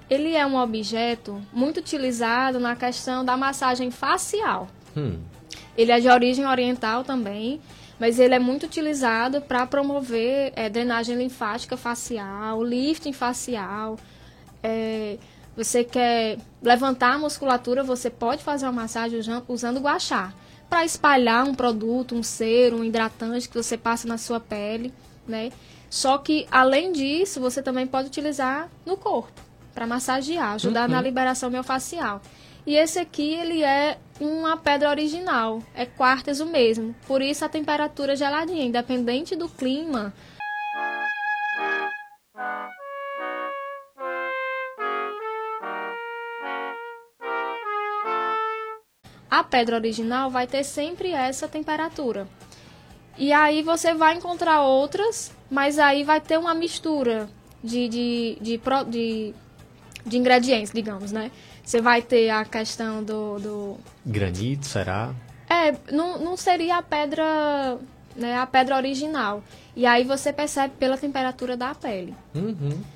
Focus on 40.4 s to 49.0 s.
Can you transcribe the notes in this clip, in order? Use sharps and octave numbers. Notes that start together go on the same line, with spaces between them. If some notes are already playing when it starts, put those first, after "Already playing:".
Already playing: G#5
A3 D4 F4
G3 A#3 D#4 G4
G#3 B3 D4 F#5
C#5
B3 D#4 F#4
C4 F4 C5
A#3 C#4 F#4 G#4
A4
G3 A#3 D#4 F#4 A#4
A#3 C#4 F#4
C4 E4 G4 A#4
G#4
A3 C#4 F4 A4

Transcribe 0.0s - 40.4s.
ele é um objeto muito utilizado na questão da massagem facial. Hum. Ele é de origem oriental também mas ele é muito utilizado para promover é, drenagem linfática facial, lifting facial. É, você quer levantar a musculatura, você pode fazer uma massagem usando o guachá. Para espalhar um produto, um cero, um hidratante que você passa na sua pele, né? Só que, além disso, você também pode utilizar no corpo, para massagear, ajudar uhum. na liberação miofascial. E esse aqui, ele é uma pedra original, é quartzo mesmo. Por isso a temperatura geladinha, independente do clima,